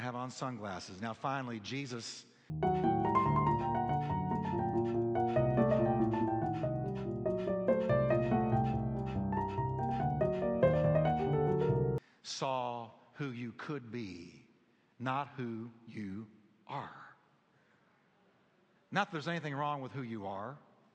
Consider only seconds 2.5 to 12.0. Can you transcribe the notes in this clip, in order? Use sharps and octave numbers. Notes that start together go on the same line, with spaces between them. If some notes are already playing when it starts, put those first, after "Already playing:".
Already playing: D#2
F#3 F#5
A2 G5
G3 A#5
C6
D2 A#5
C6
A#2 A#5
G5
A#3
F#5
D3 F#5
F#2 A#5
A3 A#5
A5
A#2
G5
A#2
A#2
A#3 F#5
C2 D#5
A3 D5
D#5
A#2
G5
A2
A5
A2
G5
D#3 F#5
C2 D#5
G3
A#2
F#3 D#5
F#3 D5
A3 C5
C2 D5
A#2 D#5
A3 F#5
C2 G5
C2
G3
G2
A5
G3 A#5
C2 A#5
A#3 G5
G5
D2 F#5
F#3 D#5
A#3 D5
D#2 C5
D5
D#2 D5
D#5
A#3 F#5
G4
D3
A4
F#3 A4
A#4
C2
A4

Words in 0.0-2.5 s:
have on sunglasses. Now, finally, Jesus